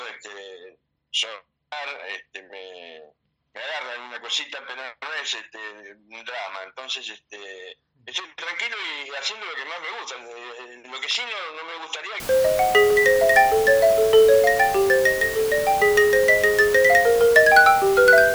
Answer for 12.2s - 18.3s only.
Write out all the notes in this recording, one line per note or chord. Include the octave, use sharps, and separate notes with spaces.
C5
D#5
F#5
G#4 B6
G#4
B6
C5 A#6
E5
A#6
G5 A6
A4
C#5 A6
E5
A4
A4
C#5
F5 A#6
G5 A6
G4
C5 A6
D#5 A#6
A4 A#6
A4
D5 A#6
G5
G#4 B6
G#4 A#6
C5 A#6
D#5 B6
G#4 A#6
G#4 A6
C5 A#6
B6
F5
A#6
A#4
A#4
D#5 A6
G#6
G5 F#6
G5 E6
G4
B4 F6
F#6
E5
G6